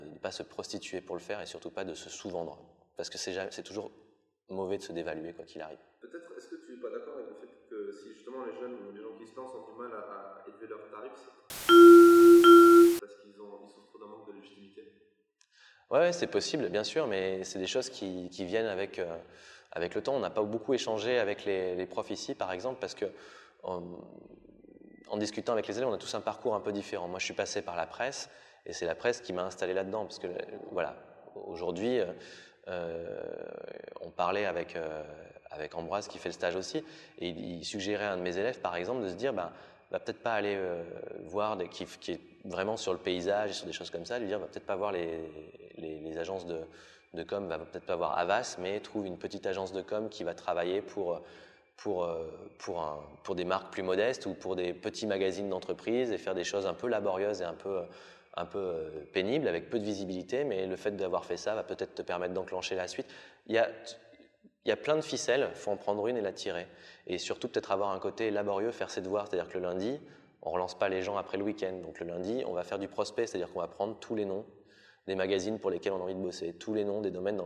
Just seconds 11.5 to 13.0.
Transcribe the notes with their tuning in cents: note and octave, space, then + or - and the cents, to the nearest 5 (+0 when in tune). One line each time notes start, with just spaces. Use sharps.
F4 -30
F4 -35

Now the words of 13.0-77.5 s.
parce qu'ils ils trop d'un manque de légitimité? Ouais, c'est possible, bien sûr, mais c'est des choses qui, qui viennent avec, euh, avec le temps. On n'a pas beaucoup échangé avec les, les, profs ici, par exemple, parce que en, en, discutant avec les élèves, on a tous un parcours un peu différent. Moi, je suis passé par la presse, et c'est la presse qui m'a installé là-dedans, parce que voilà, aujourd'hui, euh, on parlait avec euh, avec Ambroise qui fait le stage aussi, et il, il, suggérait à un de mes élèves, par exemple, de se dire, ben, va peut-être pas aller euh, voir des, qui, qui, est vraiment sur le paysage sur des choses comme ça, lui dire, va peut-être pas voir les, les, les, agences de, de com, va peut-être pas voir Avas, mais trouve une petite agence de com qui va travailler pour pour pour un, pour des marques plus modestes ou pour des petits magazines d'entreprise et faire des choses un peu laborieuses et un peu un peu pénible, avec peu de visibilité, mais le fait d'avoir fait ça va peut-être te permettre d'enclencher la suite. Il y a, il y a plein de ficelles, faut en prendre une et la tirer. Et surtout peut-être avoir un côté laborieux, faire ses devoirs, c'est-à-dire que le lundi, on relance pas les gens après le week-end. Donc le lundi, on va faire du prospect, c'est-à-dire qu'on va prendre tous les noms des magazines pour lesquels on a envie de bosser, tous les noms des domaines dans